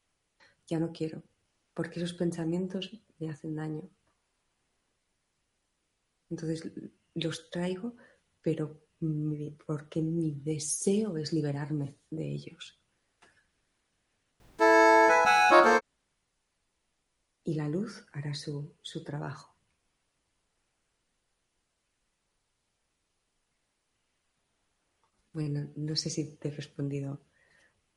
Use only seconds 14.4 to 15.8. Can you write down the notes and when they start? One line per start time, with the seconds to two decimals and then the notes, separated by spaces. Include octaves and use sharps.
14.60 E4 A4
15.09 B4 E5 G#5
15.26 F#5 G#5 E6
15.51 D#4 F4 C#5
15.65 A#3 A4 C5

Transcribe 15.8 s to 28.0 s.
Y la luz hará su, su trabajo. Bueno, no sé si te he respondido,